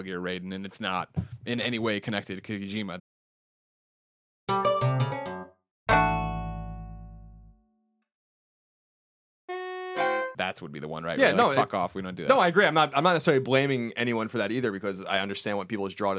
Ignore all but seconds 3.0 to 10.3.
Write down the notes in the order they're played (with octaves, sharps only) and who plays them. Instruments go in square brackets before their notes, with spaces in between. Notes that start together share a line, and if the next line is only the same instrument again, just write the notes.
[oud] G3
D5
C3
C#3
C#4
F#2
[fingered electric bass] G#1 E3 [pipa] A3 D4 F#4
[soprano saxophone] F#4
[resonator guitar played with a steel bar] A2 F5 G5 [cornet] C5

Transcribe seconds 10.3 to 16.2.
That's would be the one, right? Yeah, no, like, it- fuck off. We don't do that. No, I agree. I'm not. I'm not necessarily blaming anyone for that either because I understand what people's draw to